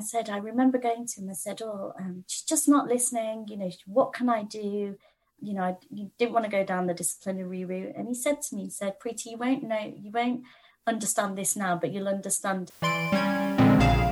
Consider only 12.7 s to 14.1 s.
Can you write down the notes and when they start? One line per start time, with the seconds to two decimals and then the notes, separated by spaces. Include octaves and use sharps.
12.82 E3 D5 C6 D7
13.12 G3 C#4 G#6
13.58 A#2 D3 E3 F3 G#3 C4
13.78 A#1 A#2 C#3 G#4 F5 E7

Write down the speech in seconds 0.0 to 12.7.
said, I remember going to him and said, oh, um, she's just not listening. You know, what can I do? You know, I didn't want to go down the disciplinary route. And he said to me, he said, Preeti, you won't know, you won't understand this now, but you'll understand